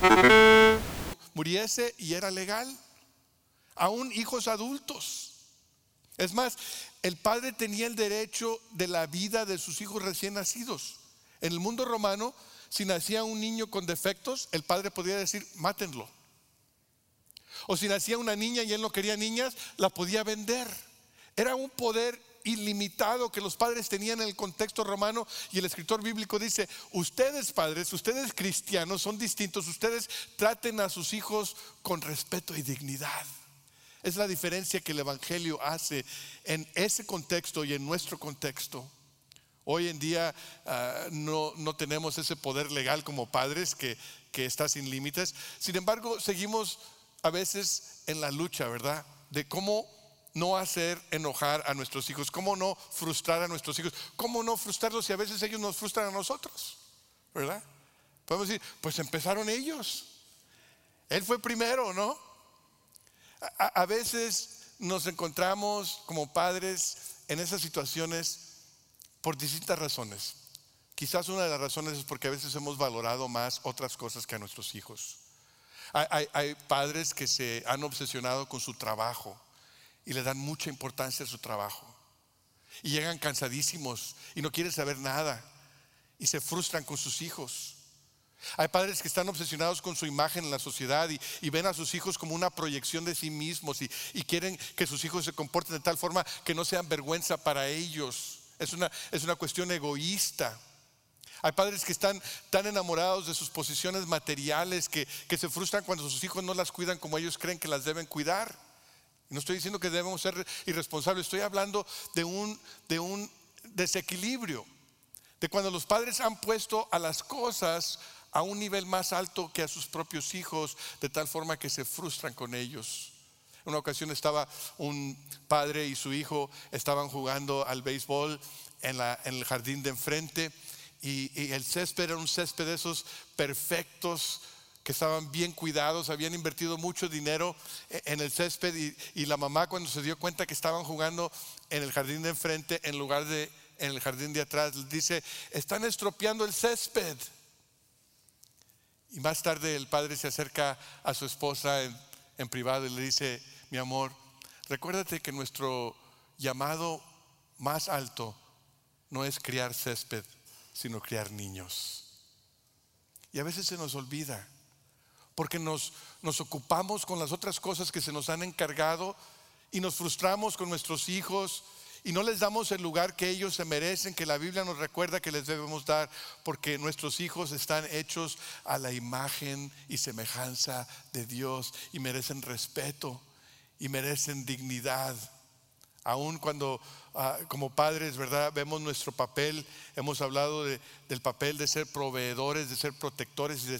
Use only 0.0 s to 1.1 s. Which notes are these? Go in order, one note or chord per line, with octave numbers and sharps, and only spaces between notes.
F#3
A2
F#3
B2
A3